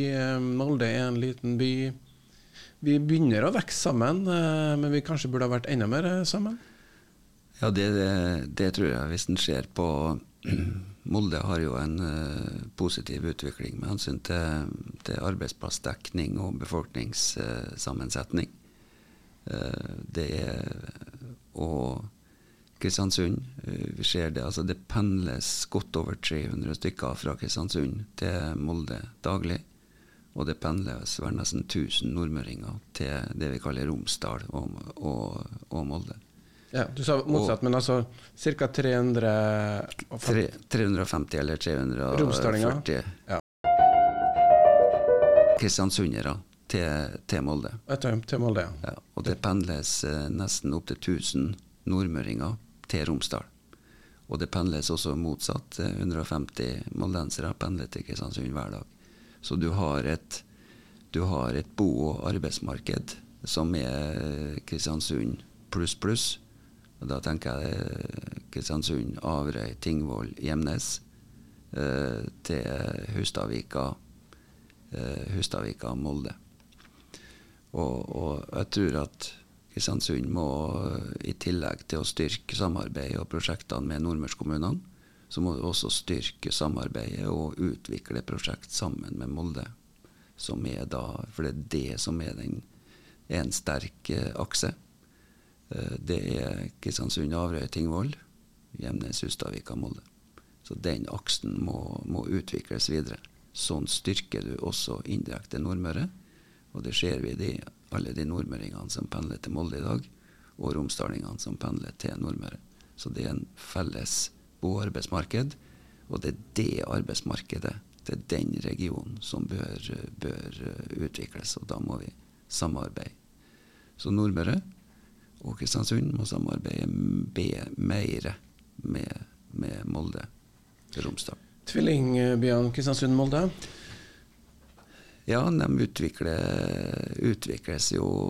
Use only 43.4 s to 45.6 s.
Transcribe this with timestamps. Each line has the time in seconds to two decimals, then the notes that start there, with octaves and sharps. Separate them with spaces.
43.64 F5
43.79 F#5
43.93 F5
44.07 F5
44.22 F#5
44.36 F5
44.50 D#5
44.65 D5
44.79 B4
44.93 D5
45.08 B4
45.22 D5
45.36 D#5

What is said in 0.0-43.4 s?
Eh, Molde er en liten by. Vi begynner å vokse sammen, eh, men vi kanskje burde ha vært enda mer eh, sammen? Ja, det, det tror jeg. Hvis en ser på Molde har jo en uh, positiv utvikling med hensyn til, til arbeidsplassdekning og befolkningssammensetning. Uh, det er og Kristiansund. Eh, vi ser det, altså det pendles godt over 300 stykker fra Kristiansund til Molde daglig. Og det pendles vel nesten 1000 nordmøringer til det vi kaller Romsdal og, og, og Molde. Ja, Du sa motsatt, og, men altså ca. 300 350 eller 340 ja.